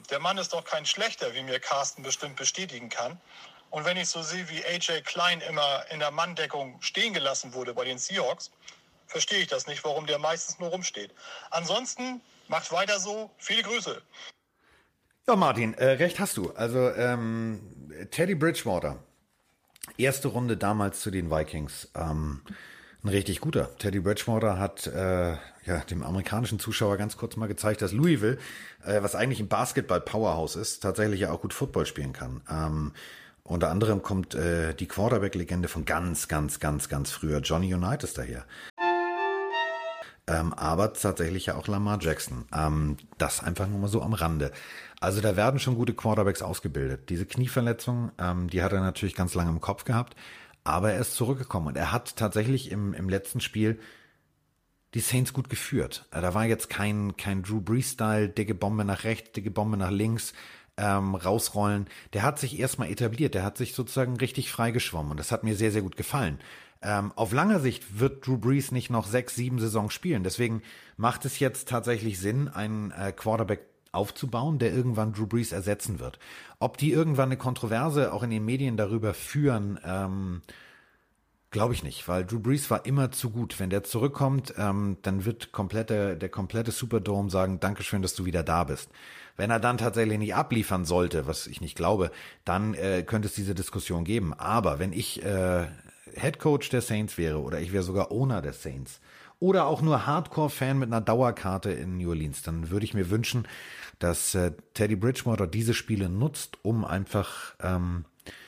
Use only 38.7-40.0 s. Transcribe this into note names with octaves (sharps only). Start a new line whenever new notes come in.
F4 A5
G4 A5
E5 A#5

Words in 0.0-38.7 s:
Der Mann ist doch kein schlechter, wie mir Carsten bestimmt bestätigen kann. Und wenn ich so sehe, wie AJ Klein immer in der Manndeckung stehen gelassen wurde bei den Seahawks, verstehe ich das nicht, warum der meistens nur rumsteht. Ansonsten macht weiter so. Viele Grüße. Ja, Martin, äh, recht hast du. Also ähm, Teddy Bridgewater, erste Runde damals zu den Vikings. Ähm, ein richtig guter. Teddy Bridgewater hat äh, ja dem amerikanischen Zuschauer ganz kurz mal gezeigt, dass Louisville, äh, was eigentlich ein Basketball-Powerhouse ist, tatsächlich ja auch gut Football spielen kann. Ähm, unter anderem kommt äh, die Quarterback-Legende von ganz, ganz, ganz, ganz früher, Johnny Unitas daher.